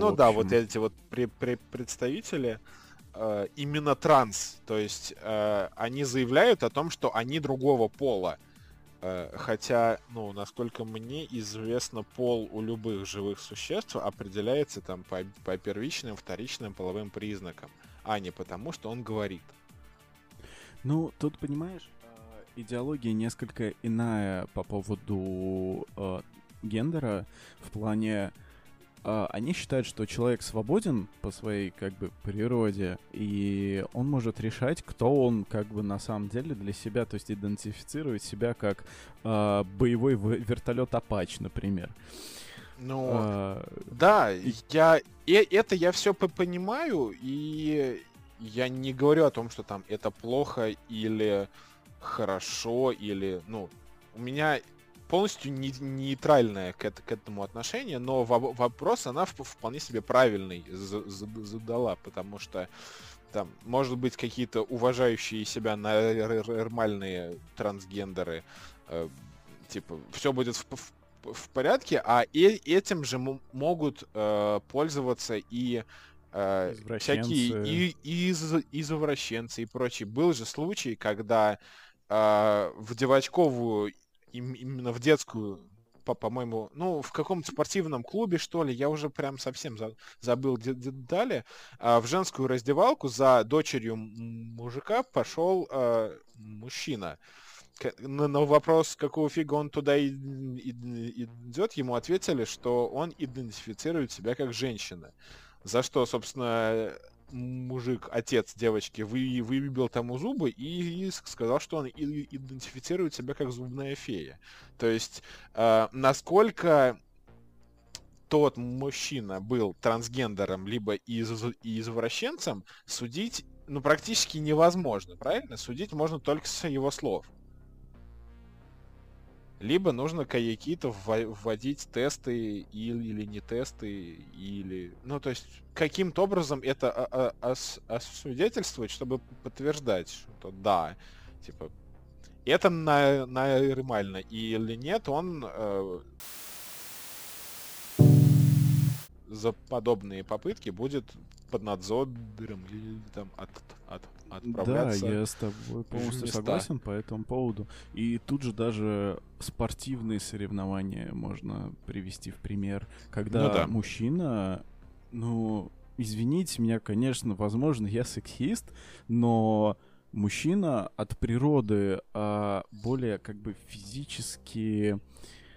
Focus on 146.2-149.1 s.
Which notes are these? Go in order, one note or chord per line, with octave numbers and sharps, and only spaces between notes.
G#2 B2 D3 F#3